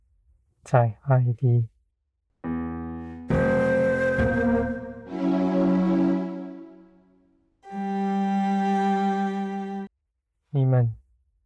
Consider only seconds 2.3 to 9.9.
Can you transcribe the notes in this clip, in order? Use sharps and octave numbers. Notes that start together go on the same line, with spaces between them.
E2
F1 C#3 F#3 C5
D1 A#3 B3
F#3 C#4 E4
G3 G4